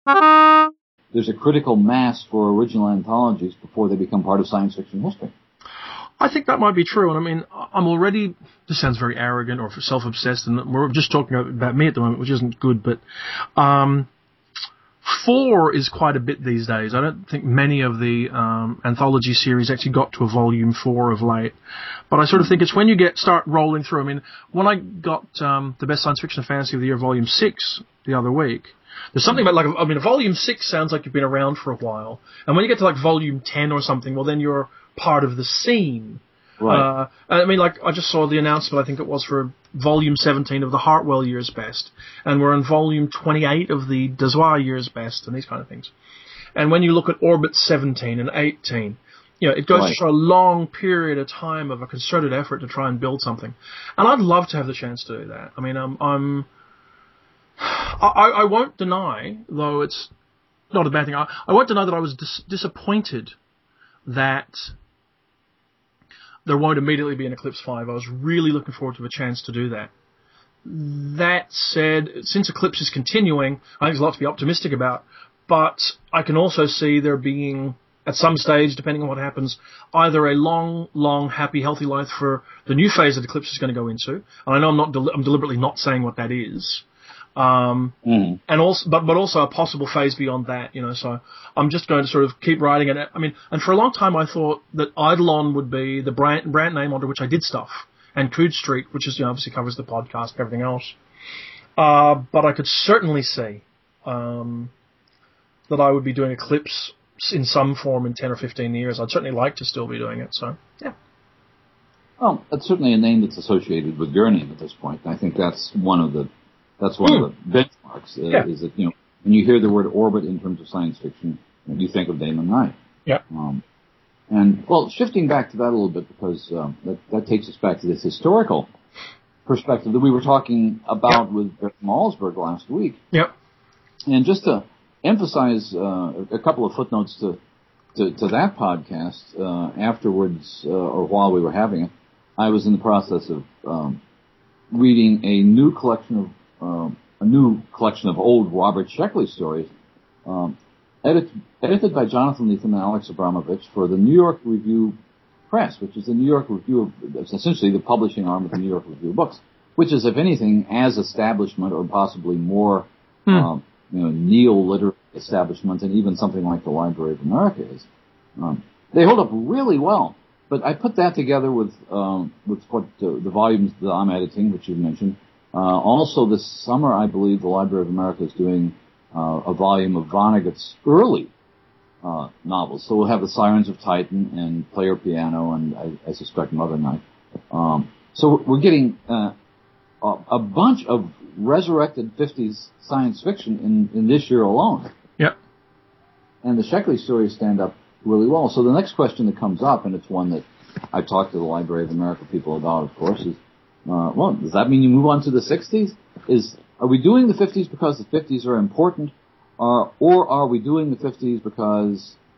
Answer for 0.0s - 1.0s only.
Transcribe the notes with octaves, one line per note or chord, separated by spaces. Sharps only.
C#4
G4
D#4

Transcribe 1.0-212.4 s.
there's a critical mass for original anthologies before they become part of science fiction history. I think that might be true, and I mean, I'm already. This sounds very arrogant or self-obsessed, and we're just talking about me at the moment, which isn't good. But um, four is quite a bit these days. I don't think many of the um, anthology series actually got to a volume four of late. But I sort of think it's when you get start rolling through. I mean, when I got um, the best science fiction and fantasy of the year, volume six, the other week, there's something about like I mean, a volume six sounds like you've been around for a while, and when you get to like volume ten or something, well, then you're part of the scene. Right. Uh, I mean, like I just saw the announcement. I think it was for volume 17 of the Hartwell Year's Best, and we're in volume 28 of the Dozois Year's Best, and these kind of things. And when you look at Orbit 17 and 18, you know, it goes right. through a long period of time of a concerted effort to try and build something. And I'd love to have the chance to do that. I mean, I'm, I'm I, I won't deny, though it's not a bad thing. I, I won't deny that I was dis- disappointed that there won't immediately be an Eclipse 5. I was really looking forward to a chance to do that. That said, since Eclipse is continuing, I think there's a lot to be optimistic about, but I can also see there being, at some stage, depending on what happens, either a long, long, happy, healthy life for the new phase that Eclipse is going to go into. And I know I'm not, del- I'm deliberately not saying what that is. Um, mm. and also, but, but also a possible phase beyond that, you know, so I'm just going to sort of keep writing it. I mean, and for a long time I thought that Eidolon would be the brand, brand name under which I did stuff, and Coode Street, which is, you know, obviously covers the podcast and everything else. Uh, but I could certainly see, um, that I would be doing Eclipse in some form in 10 or 15 years. I'd certainly like to still be doing it. So, yeah. Well, that's certainly a name that's associated with Gurney at this point. I think that's one of the that's one of the benchmarks. Uh, Yeah. Is that you know when you hear the word orbit in terms of science fiction, you think of Damon Knight. Yeah. Um, and well, shifting back to that a little bit because um, that that takes us back to this historical perspective that we were talking about with Bert Malzberg last week. Yep. And just to emphasize uh, a couple of footnotes to to, to that podcast uh, afterwards uh, or while we were having it, I was in the process of um, reading a new collection of um, a new collection of old Robert Sheckley stories, um, edit, edited by Jonathan Lethem and Alex Abramovich for the New York Review Press, which is the New York Review of essentially the publishing arm of the New York Review of Books, which is, if anything, as establishment or possibly more, Hmm. um, you know, neo-literary establishment and even something like the Library of America is. Um, they hold up really well. But I put that together with um, with what uh, the volumes that I'm editing, which you mentioned. Uh, also, this summer, I believe the Library of America is doing uh, a volume of Vonnegut's early uh, novels. So we'll have the Sirens of Titan and Player Piano, and I, I suspect Mother Night. Um, so we're getting uh, a, bunch of resurrected 50s science fiction in, in this year alone Yep. and the Sheckley stories stand up really well. So the next question that comes up, and it's one that I talked to the Library of America people about, of course, is, uh, well, does that mean you move on to the 60s? Is are we doing the 50s because the 50s are important, uh, or are we doing the 50s because